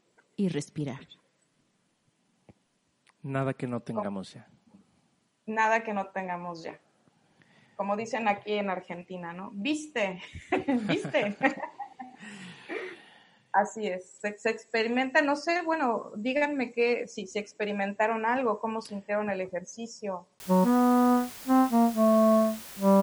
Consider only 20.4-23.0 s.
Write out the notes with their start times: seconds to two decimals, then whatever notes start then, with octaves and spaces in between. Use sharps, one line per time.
20.49 F#3
20.65 B3
21.48 C4
21.71 A#3
21.93 A3
22.80 G3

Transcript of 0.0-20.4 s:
y respirar. Nada que no tengamos ya. Nada que no tengamos ya. Como dicen aquí en Argentina, ¿no? Viste, viste. Así es, se, experimenta, no sé, bueno, díganme que si se experimentaron algo, cómo sintieron el ejercicio.